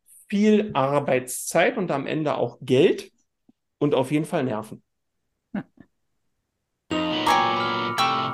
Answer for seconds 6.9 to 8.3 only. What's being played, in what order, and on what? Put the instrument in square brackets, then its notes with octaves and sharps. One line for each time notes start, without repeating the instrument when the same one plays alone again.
[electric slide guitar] F2 [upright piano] D#4 [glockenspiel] F7
[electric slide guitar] A#2 F#3 B3
[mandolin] G5 G#5 C#6 [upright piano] A#5 [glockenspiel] D6 E6 C#7
[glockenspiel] B5 F6
[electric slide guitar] A2 C3 A3 [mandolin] G5 C#6 E6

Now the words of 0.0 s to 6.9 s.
viel Arbeitszeit und am Ende auch Geld und auf jeden Fall Nerven. Ja.